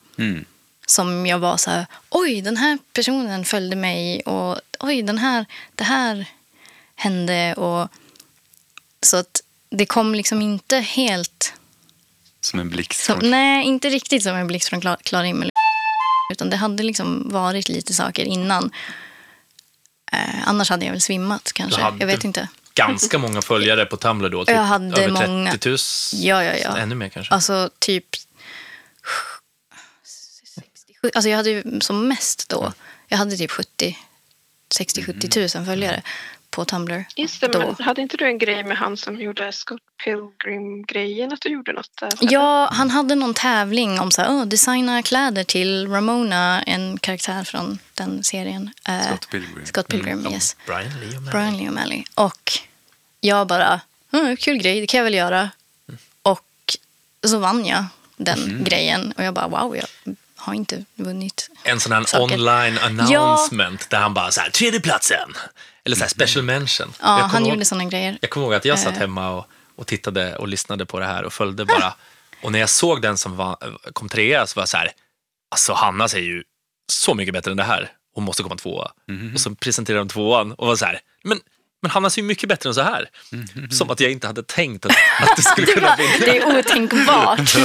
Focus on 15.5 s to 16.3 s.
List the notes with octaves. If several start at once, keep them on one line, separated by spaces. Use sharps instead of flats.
A5
C6